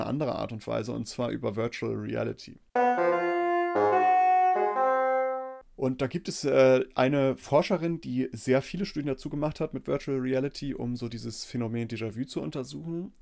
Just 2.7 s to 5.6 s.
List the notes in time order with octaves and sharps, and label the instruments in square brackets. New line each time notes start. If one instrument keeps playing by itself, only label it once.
[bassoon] B3
F3
F4
G#2
F#4
G#3
C4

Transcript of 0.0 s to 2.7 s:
eine andere Art und Weise und zwar über Virtual Reality.